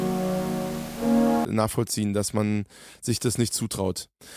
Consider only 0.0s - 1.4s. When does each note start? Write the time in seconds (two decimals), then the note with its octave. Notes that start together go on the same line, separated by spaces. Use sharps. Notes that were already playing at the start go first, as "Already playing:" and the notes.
Already playing: D#3 F#3 A#3
0.98 D#3 A#3 C#4